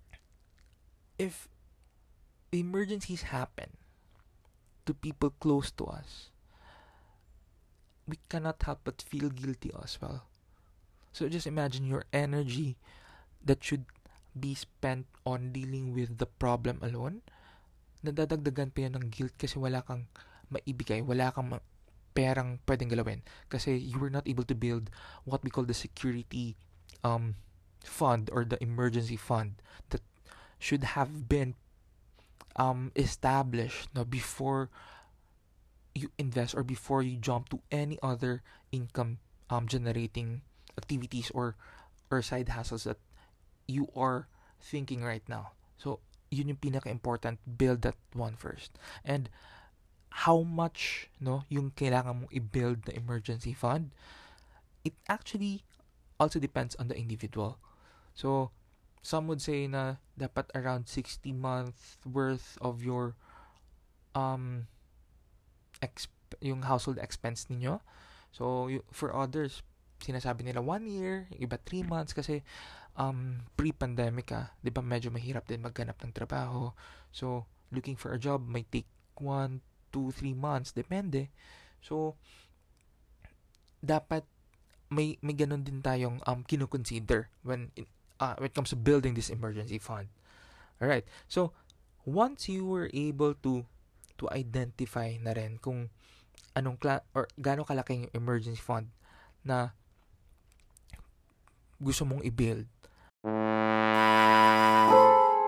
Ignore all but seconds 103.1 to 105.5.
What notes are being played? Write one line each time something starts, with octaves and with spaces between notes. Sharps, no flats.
A2
B5
G#4 A4 C5